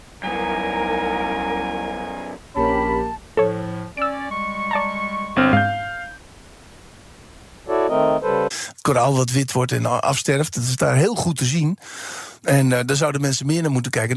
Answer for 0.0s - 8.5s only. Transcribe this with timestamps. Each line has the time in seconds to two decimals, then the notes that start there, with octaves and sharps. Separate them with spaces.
0.23 C2 F#2 B3 A#4 G#5
2.56 A#1 A#3 C#4 G4 A5 B5
3.37 A2 F3 A4 C#5
3.97 C#4 D5 E6 D7
4.30 G3 G#3 C#6
4.71 D5 A5 A#5
5.36 G1 C4 F6
5.53 G#2 F5 G6
7.68 E4 F#4 A4 C#5 D5
7.89 D#3 A3 C4 A#4 D#5
8.22 C#3 G3 A4 B4 C5